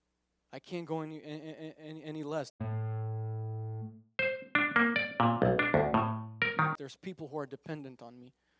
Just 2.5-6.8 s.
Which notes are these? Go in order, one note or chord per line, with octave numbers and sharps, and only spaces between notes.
A2
C5
D4
A#3
D5
A#2
B1
D4
D2
A2
A#4
D#3